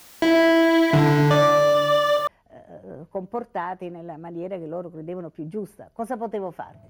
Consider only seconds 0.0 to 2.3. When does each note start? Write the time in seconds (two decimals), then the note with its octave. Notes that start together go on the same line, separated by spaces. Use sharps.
0.22 E4
0.93 D3
1.31 D5